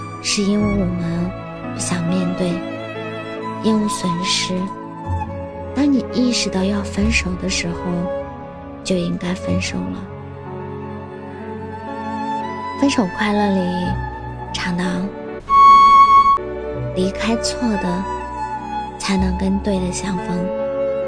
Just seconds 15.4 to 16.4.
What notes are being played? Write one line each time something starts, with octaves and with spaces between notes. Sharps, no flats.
C#6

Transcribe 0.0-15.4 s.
是因为我们不想面对，厌恶损失。当你意识到要分手的时候，就应该分手了。分手快乐里唱到